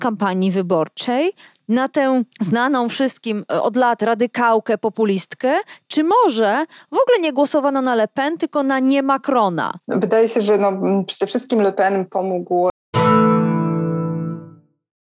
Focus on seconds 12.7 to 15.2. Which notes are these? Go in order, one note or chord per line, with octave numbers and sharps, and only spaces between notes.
A2 D3 E3